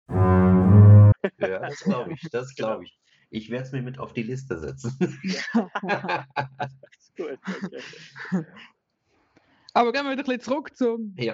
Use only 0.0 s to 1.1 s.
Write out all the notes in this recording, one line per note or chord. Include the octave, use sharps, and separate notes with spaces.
F#2
G#2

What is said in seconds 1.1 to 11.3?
drin. Ja, das glaube ich, das glaube ich. Ich werde es mir mit auf die Liste setzen. Ja. gut, okay. Aber gehen wir wieder ein bisschen zurück zum ja.